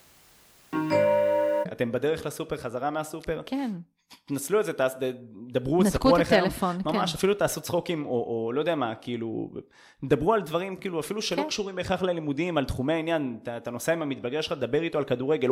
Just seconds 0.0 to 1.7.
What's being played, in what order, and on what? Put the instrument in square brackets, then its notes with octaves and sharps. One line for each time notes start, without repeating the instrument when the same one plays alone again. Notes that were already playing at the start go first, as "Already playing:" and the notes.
[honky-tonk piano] D#3
[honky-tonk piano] G#2 G#3 [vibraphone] C5 D5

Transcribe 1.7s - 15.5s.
זה. אתם בדרך לסופר, חזרה מהסופר. כן. תנצלו את זה, דברו, ספרו עליכם. נתקו את הטלפון, כן. ממש, אפילו תעשו צחוקים, או, או לא יודע מה, כאילו, דברו על דברים, כאילו, אפילו שלא כן. קשורים בהכרח ללימודים, על תחומי העניין, אתה נוסע עם המתבגר שלך, דבר איתו על כדורגל,